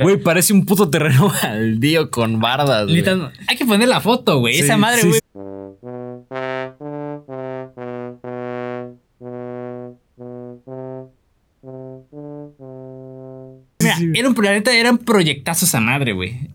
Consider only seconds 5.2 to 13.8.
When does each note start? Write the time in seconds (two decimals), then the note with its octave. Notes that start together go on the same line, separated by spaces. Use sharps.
5.35 G2
5.83 B2
6.31 C3
6.80 D3
7.29 C3
7.77 B2
8.25 B2
9.21 B2
10.19 B2
10.67 C3
11.64 C3
12.12 D3
12.60 C3